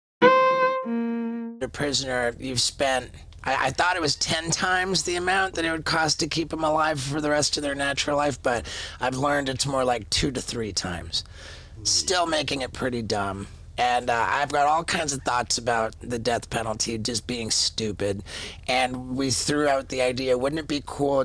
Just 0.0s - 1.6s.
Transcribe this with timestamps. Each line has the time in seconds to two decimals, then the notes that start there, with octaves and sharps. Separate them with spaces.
0.22 C5
0.85 A#3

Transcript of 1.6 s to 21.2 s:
a prisoner, you've spent. I, I thought it was 10 times the amount that it would cost to keep them alive for the rest of their natural life, but I've learned it's more like two to three times still making it pretty dumb. And uh, I've got all kinds of thoughts about the death penalty just being stupid. And we threw out the idea wouldn't it be cool